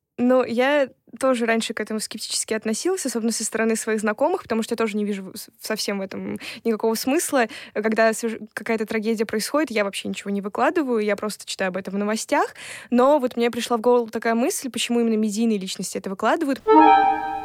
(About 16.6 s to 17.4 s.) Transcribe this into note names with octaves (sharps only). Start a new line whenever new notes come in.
A4
D#4
G#5
G5